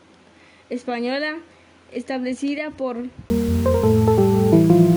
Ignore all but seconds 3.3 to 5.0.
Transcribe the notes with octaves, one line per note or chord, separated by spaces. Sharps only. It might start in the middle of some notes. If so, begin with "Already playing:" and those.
Already playing: E2 G3 A#3 A#4
F2
C5
A#4
A2 A3 A4
A4
A2 G3 G4
E3 G3 E4
F3 F4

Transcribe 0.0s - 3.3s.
española establecida por